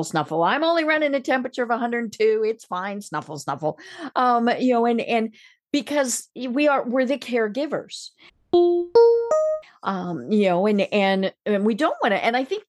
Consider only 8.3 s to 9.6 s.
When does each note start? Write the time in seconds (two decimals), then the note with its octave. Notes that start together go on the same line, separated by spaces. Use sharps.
8.53 F4
8.95 A#4
9.31 D#5